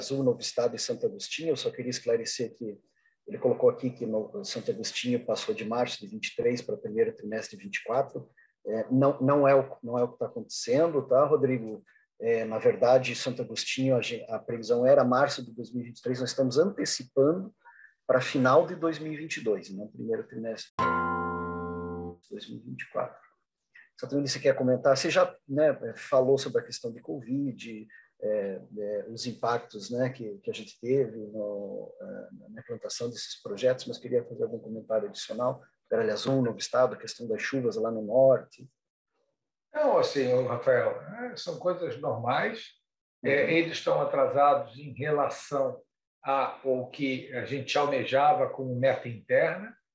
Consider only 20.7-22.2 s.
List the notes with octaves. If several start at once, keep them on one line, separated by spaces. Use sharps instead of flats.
F2 B3 C#5 C6 F6